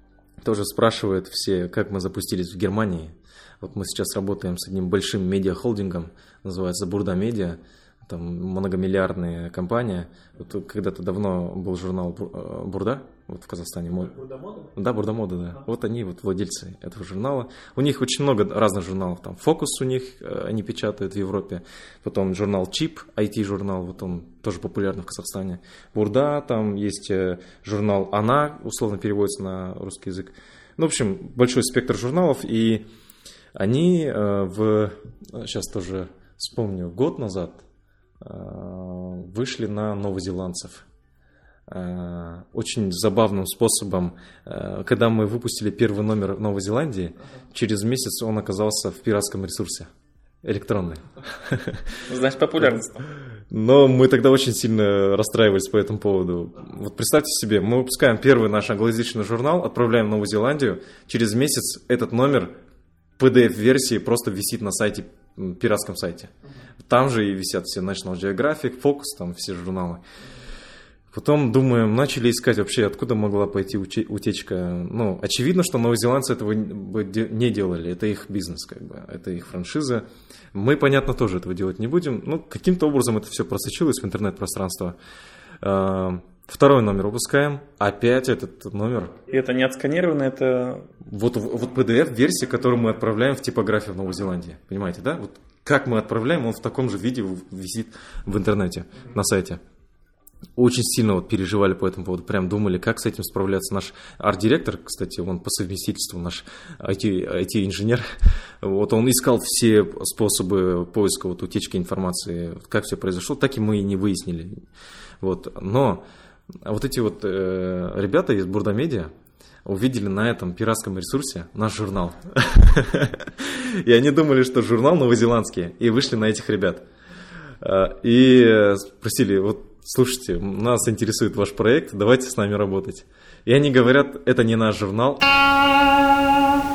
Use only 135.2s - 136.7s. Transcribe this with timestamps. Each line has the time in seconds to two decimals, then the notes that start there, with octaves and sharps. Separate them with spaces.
135.22 C#4